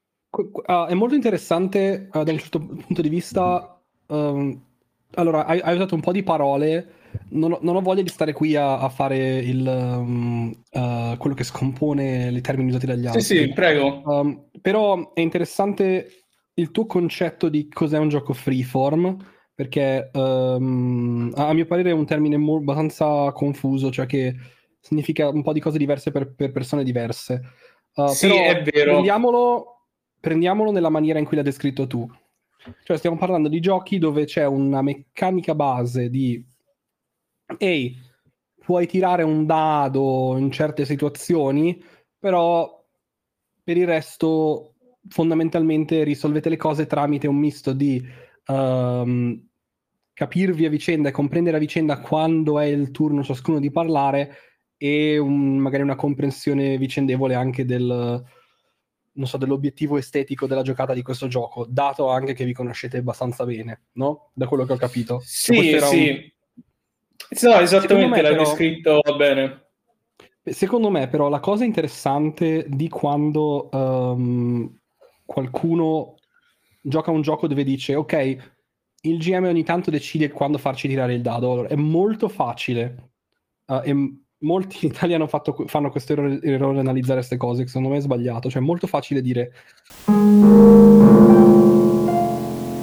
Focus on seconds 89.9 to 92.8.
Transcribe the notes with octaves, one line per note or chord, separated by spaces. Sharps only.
G#3
D#2
F1
G5
F5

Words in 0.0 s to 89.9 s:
Uh, è molto interessante uh, da un certo punto di vista Um, allora, hai, hai, usato un po' di parole. Non ho, non ho voglia di stare qui a, a fare il, um, uh, quello che scompone i termini usati dagli altri. Sì, sì, prego. Um, però è interessante il tuo concetto di cos'è un gioco freeform, perché um, a mio parere è un termine mo- abbastanza confuso, cioè che significa un po' di cose diverse per, per persone diverse. Uh, sì, è vero. Prendiamolo, prendiamolo nella maniera in cui l'hai descritto tu. Cioè stiamo parlando di giochi dove c'è una meccanica base di ehi, puoi tirare un dado in certe situazioni, però per il resto fondamentalmente risolvete le cose tramite un misto di um, capirvi a vicenda e comprendere a vicenda quando è il turno ciascuno di parlare e un, magari una comprensione vicendevole anche del, non so, dell'obiettivo estetico della giocata di questo gioco, dato anche che vi conoscete abbastanza bene, no? Da quello che ho capito. Sì, sì. Un... No, esattamente, l'hai però... descritto bene. Secondo me, però, la cosa interessante di quando um, qualcuno gioca un gioco dove dice, ok, il GM ogni tanto decide quando farci tirare il dado, allora, è molto facile uh, è molti in Italia hanno fatto, fanno questo errore, errore analizzare queste cose, che secondo me è sbagliato. Cioè, è molto facile dire: